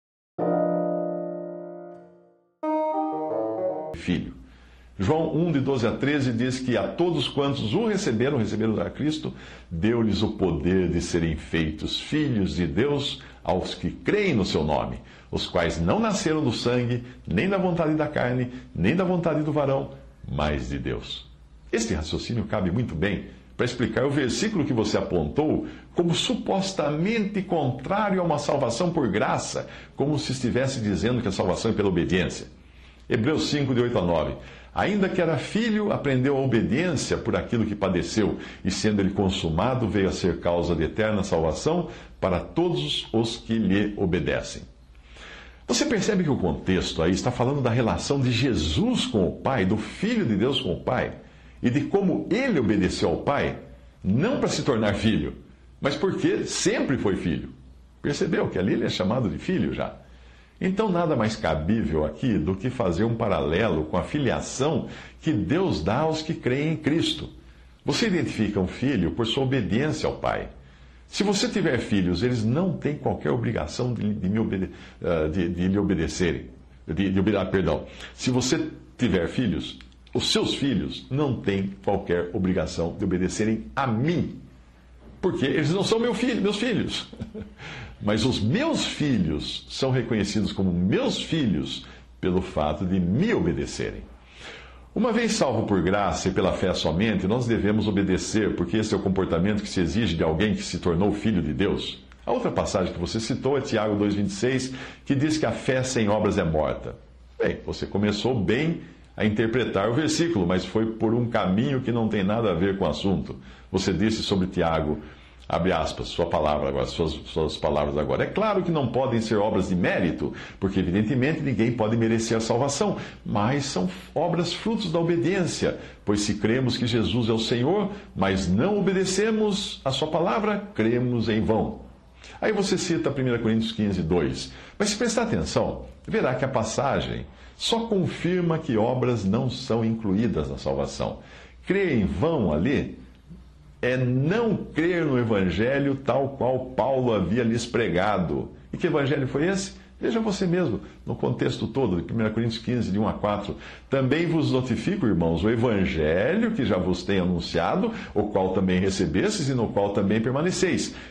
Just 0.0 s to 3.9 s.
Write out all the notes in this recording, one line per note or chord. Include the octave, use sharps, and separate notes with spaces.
F3 D4 A#4 B4 D#5
D#4
G4
D#3
A2
F#3
D#3